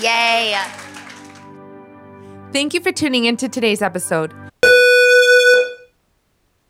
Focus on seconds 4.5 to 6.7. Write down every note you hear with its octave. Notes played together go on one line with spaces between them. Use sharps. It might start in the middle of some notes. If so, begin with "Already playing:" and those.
B4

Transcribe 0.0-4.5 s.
Yay. Thank you for tuning in to today's episode.